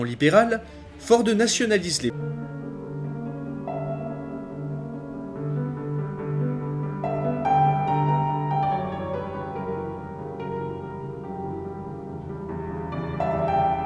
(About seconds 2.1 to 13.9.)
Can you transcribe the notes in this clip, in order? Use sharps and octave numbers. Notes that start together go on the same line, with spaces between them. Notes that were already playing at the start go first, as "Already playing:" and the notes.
Already playing: D3 A#4
A#3
C#4
G3
D3
A#3
C#4
G3
D3 E5
A#3
C#4
G3
D3
A#3
C#4
G3
D3
B3
D3
G3
D3
B3
D3
G3
D3 E5
B3
D3 G5
G3
D3 A#5
B3 A#5
D3
G3 G5
D5
F#2 C#5
E3 C#5
G3 B4
C#3 G4
F#2 A#4
E3
G3
C#3
F#2 A#4
E3
G3
C#3
F#2 G4
E3
G3
C#3
E2
G3
E2
C#3
E2 D5
G3
E5
E2
G5
C#3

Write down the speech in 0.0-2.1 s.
libéral, Ford nationalise les